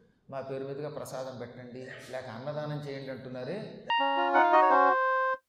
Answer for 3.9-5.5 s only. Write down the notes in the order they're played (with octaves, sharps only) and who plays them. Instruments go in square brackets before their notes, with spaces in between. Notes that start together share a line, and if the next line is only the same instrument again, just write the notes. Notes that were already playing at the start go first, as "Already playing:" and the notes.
Already playing: [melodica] A#5
C#4
F4
D#4 F#5
F5
F#4 D#5
C#5
C#4 C5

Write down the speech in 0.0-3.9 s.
మా పేరు మీదుగా ప్రసాదం పెట్టండి లేక అన్నదానం చేయండి అంటున్నారే.